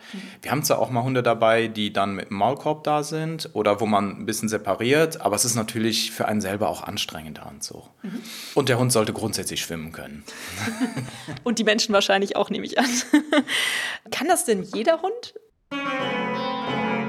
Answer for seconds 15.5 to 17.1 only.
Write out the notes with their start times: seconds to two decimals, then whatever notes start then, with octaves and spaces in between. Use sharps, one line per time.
15.71 C#4
15.85 C4
15.99 C#3 F#3 A3 B3
16.34 C4
16.62 A#3
16.67 C#3 F#3 A3 B3
16.85 A#3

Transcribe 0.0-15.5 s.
Mhm. Wir haben zwar auch mal Hunde dabei, die dann mit dem Maulkorb da sind oder wo man ein bisschen separiert, aber es ist natürlich für einen selber auch anstrengender und so. Mhm. Und der Hund sollte grundsätzlich schwimmen können. und die Menschen wahrscheinlich auch, nehme ich an. Kann das denn jeder Hund?